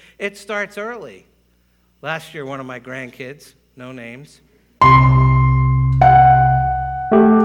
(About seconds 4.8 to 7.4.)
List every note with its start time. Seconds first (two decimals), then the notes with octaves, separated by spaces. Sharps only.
4.82 C2 C3 C6
6.01 F#5
7.12 A3 G4